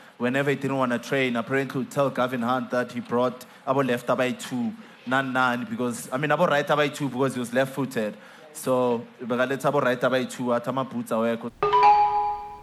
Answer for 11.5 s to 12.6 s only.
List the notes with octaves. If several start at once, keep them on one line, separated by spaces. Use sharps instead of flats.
G#4
B5
G#5